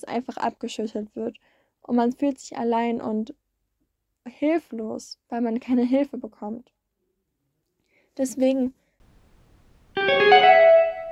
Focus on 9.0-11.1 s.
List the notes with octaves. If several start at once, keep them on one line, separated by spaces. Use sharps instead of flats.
G4
C#5
G#4
F#5
E5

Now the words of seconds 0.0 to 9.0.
einfach abgeschüttelt wird. Und man fühlt sich allein und hilflos, weil man keine Hilfe bekommt. Deswegen